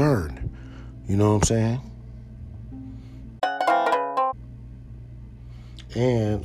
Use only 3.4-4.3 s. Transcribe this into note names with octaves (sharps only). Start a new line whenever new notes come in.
C#3 F#5
F#5
E3 A3 C4 F5
A#4
C#3 B4
C4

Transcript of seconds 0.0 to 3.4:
earned. You know what I'm saying?